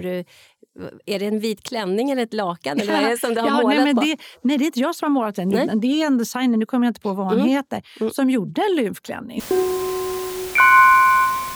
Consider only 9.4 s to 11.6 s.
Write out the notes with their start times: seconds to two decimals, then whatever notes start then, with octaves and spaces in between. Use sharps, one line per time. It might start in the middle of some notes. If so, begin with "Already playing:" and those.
9.51 F#4
10.55 C6 F#6 C#7 D7